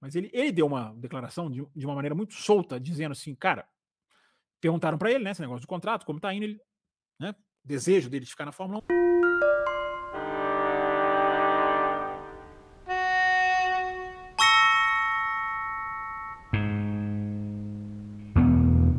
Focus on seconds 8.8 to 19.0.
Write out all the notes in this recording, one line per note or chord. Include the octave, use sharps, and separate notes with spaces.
F4
F6
D5
C6
D3 G3 B3 D#4 G4
F#4
A5 C#6 E6 A#6 C#7
G#2
E2 B2 A3 B3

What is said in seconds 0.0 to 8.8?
mas ele, ele deu uma declaração de, de uma maneira muito solta, dizendo assim, cara, perguntaram para ele, né, esse negócio do contrato, como está indo, ele, né, desejo dele de ficar na Fórmula